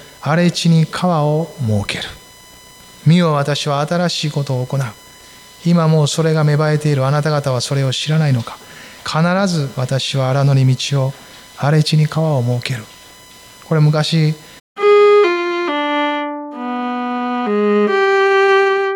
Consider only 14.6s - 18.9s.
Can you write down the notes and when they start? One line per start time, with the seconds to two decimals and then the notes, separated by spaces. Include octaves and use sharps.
14.79 G#4
15.24 F4
15.68 D4
16.57 B3
17.46 G#3
17.90 G4